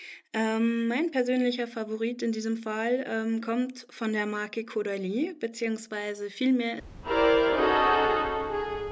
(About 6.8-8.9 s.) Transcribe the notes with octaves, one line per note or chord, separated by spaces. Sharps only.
E4 G4 A#4 C5 D5
C#4 D#4 F#4 G#4 A4
G#4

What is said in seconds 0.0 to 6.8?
Ähm, mein persönlicher Favorit in diesem Fall ähm, kommt von der Marke Caudalie, beziehungsweise vielmehr